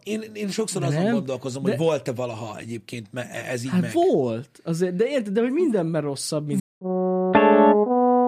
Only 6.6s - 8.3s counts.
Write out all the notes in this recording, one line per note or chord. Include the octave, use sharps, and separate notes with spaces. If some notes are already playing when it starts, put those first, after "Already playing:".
F#3
G#3 A3 D4 A4 C#5
B3